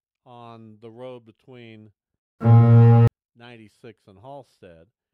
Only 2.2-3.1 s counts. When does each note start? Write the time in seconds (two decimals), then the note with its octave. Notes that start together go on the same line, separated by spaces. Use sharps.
2.42 A#2